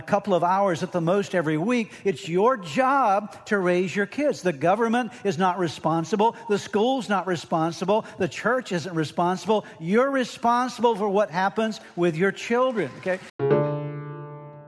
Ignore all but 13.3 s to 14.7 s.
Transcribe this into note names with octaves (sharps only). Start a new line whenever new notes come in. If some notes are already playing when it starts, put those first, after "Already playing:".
C#3
D3